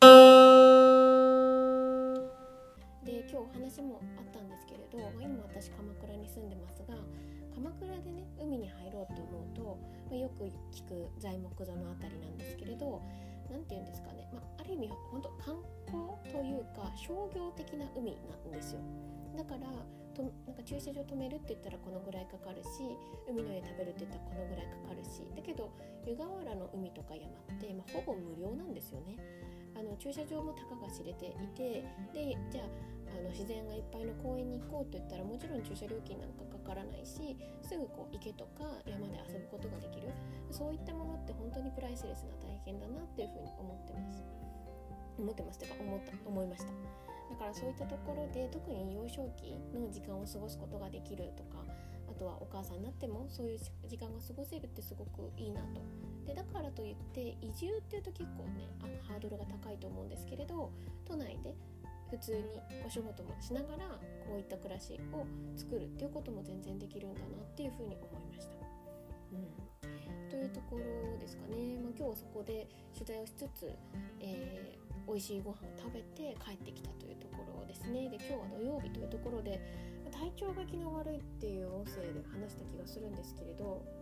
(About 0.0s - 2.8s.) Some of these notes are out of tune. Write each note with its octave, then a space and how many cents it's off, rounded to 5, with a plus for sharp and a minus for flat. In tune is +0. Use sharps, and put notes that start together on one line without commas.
C4 -15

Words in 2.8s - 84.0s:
で今日お話もあったんですけれど、まあ、今私鎌倉に住んでますが鎌倉でね海に入ろうと思うと、まあ、よく聞く材木座の辺りなんですけれど何て言うんですかね、まあ、ある意味本当観光というか商業的な海なんですよ。だからとなんか駐車場止めるって言ったらこのぐらいかかるし海の家食べるって言ったらこのぐらいかかるしだけど湯河原の海とか山って、まあ、ほぼ無料なんですよね。あの駐車場もたかが知れていてでじゃああの自然がいっぱいの公園に行こうと言ったらもちろん駐車料金なんかかからないしすぐこう池とか山で遊ぶことができる。そういったものって本当にプライスレスな体験だなっていうふうに思ってます。思ってますというか思った思いました。だからそういったところで特に幼少期の時間を過ごすことができるとかあとはお母さんになってもそういう時間が過ごせるってすごくいいなとでだからといって移住っていうと結構ねあのハードルが高いと思うんですけれど都内で普通にお仕事もしながらこういった暮らしを作るっていうことも全然できるんだなっていうふうに思いました。うん、というところですかね、まあ、今日はそこで取材をしつつ、えー美味しいご飯を食べて帰ってきたというところですね。で今日は土曜日というところで体調が気が悪いっていう音声で話した気がするんですけれど